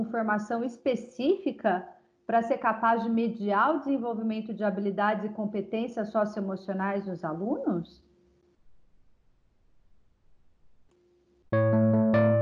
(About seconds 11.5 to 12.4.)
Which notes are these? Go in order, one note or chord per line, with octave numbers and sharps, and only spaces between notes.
A2 C#5
A3
A3
A2 D5